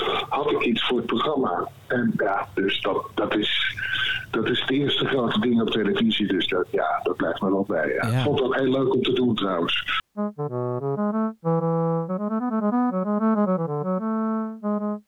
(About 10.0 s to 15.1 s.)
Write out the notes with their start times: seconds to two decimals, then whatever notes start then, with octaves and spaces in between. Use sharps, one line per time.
10.17 G#3
10.38 D3
10.49 B2
10.81 C#3
10.97 G#3
11.12 A3
11.45 E3
11.61 E3
12.09 F#3
12.19 G#3
12.29 A3
12.40 B3
12.51 A3
12.61 G#3
12.72 B3
12.92 F#3
13.04 G#3
13.20 A3
13.35 G#3
13.46 F#3
13.57 E3
13.68 D3
13.83 F#3
14.00 A3
14.63 G#3
14.79 G#3